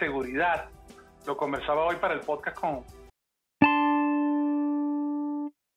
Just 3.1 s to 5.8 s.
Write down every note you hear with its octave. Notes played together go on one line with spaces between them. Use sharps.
D4 A5 C6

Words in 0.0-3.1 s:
seguridad. Lo conversaba hoy para el podcast con,